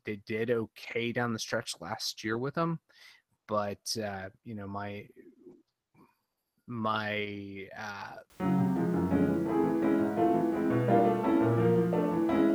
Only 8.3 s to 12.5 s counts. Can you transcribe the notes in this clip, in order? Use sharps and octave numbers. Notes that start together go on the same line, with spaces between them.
C#3 F#3
C3
F3 G#3
F#2
D3 F3 G#3 C#4
E3
A3 C4 E4 G#4
E3
G#3 C#4 E4
G#2
E3 A3 C4 F4
E3
G#3 C4 E4
B2
G3 A#3 D4 F4
A3
C#4 E4 A4
A#2
F3 A#3
F3
A3 D4
E3
G#3 C#4 E4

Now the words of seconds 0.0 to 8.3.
they did okay down the stretch last year with them, but uh, you know my my uh,